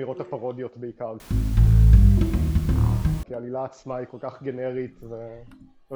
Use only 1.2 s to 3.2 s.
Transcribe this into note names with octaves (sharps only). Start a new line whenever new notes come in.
G#1
A1
G2
E4
D#2
D#2
D1
D#3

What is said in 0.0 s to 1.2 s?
לראות את הפרודיות בעיקר,